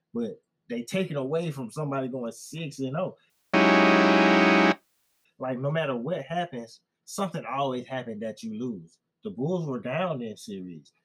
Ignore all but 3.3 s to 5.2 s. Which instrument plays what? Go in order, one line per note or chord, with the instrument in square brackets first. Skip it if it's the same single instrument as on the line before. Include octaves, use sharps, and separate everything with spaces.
[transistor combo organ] F#3 G#3 C#4 D#4 E4 G4